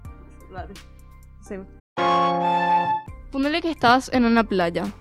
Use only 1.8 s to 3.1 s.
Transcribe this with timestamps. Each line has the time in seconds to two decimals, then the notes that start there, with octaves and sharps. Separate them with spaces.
1.98 F3 C#4 F4 C#6
2.41 A5